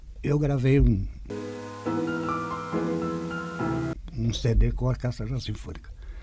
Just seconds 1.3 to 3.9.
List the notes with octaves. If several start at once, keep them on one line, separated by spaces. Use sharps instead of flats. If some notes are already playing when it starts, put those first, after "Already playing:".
Already playing: G#2 G#3 B3
G#2 E3 B3 E6
F6
E6
D6
C6
F2 E3 G#3 B3 C6
E6
F6
D2 C3 E3 E6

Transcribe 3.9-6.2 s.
um CD com a Orquestra Sinfônica.